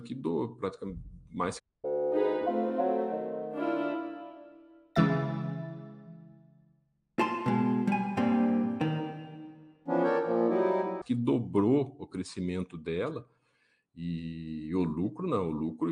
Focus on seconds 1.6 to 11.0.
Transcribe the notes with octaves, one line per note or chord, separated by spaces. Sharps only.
D2
D#4 G#4 B4
A3 C4 F4
F#3
D#3
D4 E4 F4
C#3 E3 G#3 E5 A6
F4 A5 C6
B2 G#3
G3 G#5
G2 A#2 G3 C4
D#3
E3 F3 B3 C#4 D4
A4 A#4 C#5 D5 G5
A#2 F3
F#3 G3 D#4 E4